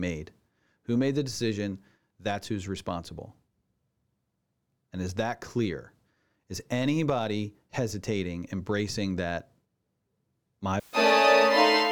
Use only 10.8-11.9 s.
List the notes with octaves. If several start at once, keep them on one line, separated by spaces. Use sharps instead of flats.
A3 C#4 A#4 D5 A5 D#6
D#4 A4 F5 B5 C6